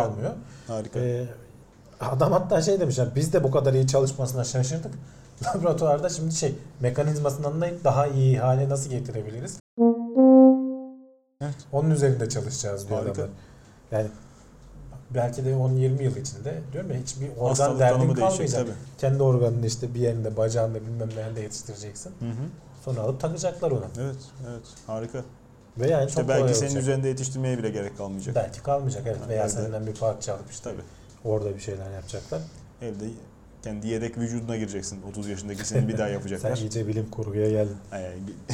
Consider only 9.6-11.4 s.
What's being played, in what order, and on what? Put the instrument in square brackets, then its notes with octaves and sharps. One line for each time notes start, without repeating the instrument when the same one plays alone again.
[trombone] A#3
C4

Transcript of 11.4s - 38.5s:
Evet. Onun üzerinde çalışacağız diyor Harika. adamlar. Yani belki de 10-20 yıl içinde diyorum ya hiçbir organ Hastalık derdin kalmayacak. tabii. Kendi organını işte bir yerinde bacağında bilmem nerede yetiştireceksin. Hı hı. Sonra alıp takacaklar onu. Evet, evet. Harika. Ve yani İşte çok belki senin olacak. üzerinde yetiştirmeye bile gerek kalmayacak. Belki kalmayacak evet. Veya Evde. senden bir parça alıp işte Tabii. orada bir şeyler yapacaklar. Evde kendi yedek vücuduna gireceksin. 30 yaşındaki seni bir daha Sen yapacaklar. iyice bilim kurguya geldin.